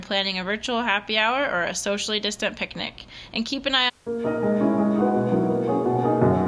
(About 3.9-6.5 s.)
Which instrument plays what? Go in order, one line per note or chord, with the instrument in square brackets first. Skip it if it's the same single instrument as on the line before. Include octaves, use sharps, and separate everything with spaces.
[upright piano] A#3
D#4 A#4 D#5
G#3
C#4 E4
G#3
D#4 F#4 B4
B2
F#3 B3 E4 A#4
A#3
C#4 G#4 C#5
B2
A#3 D#4 G#4
F#2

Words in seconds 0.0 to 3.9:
planning a virtual happy hour or a socially distant picnic. And keep an eye